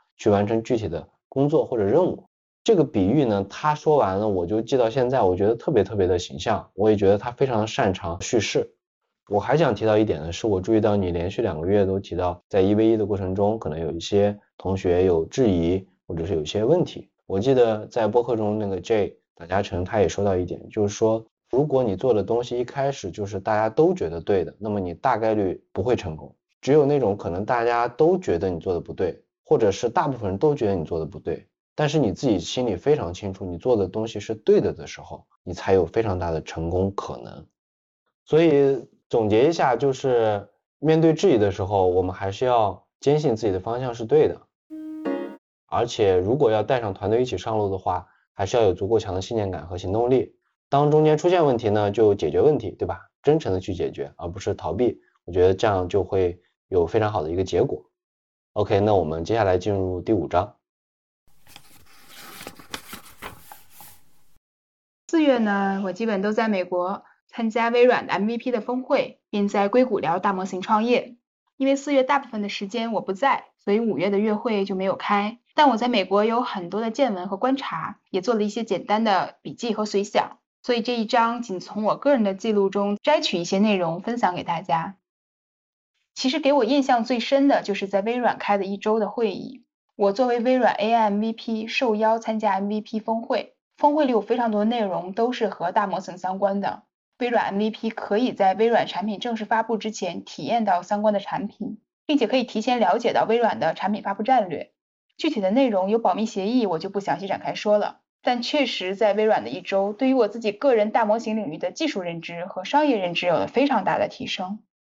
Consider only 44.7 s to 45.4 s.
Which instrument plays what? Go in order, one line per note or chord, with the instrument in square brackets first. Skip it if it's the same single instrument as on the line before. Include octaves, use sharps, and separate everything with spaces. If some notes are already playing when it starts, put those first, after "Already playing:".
Already playing: [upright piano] D#4
[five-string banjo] G#3 C#4 F4 A#4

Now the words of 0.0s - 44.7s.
去完成具体的工作或者任务。这个比喻呢，他说完了我就记到现在，我觉得特别特别的形象。我也觉得他非常擅长叙事。我还想提到一点呢，是我注意到你连续两个月都提到，在一 v 一的过程中，可能有一些同学有质疑或者是有些问题。我记得在播客中那个 J。蒋嘉诚他也说到一点，就是说，如果你做的东西一开始就是大家都觉得对的，那么你大概率不会成功。只有那种可能大家都觉得你做的不对，或者是大部分人都觉得你做的不对，但是你自己心里非常清楚你做的东西是对的的时候，你才有非常大的成功可能。所以总结一下，就是面对质疑的时候，我们还是要坚信自己的方向是对的，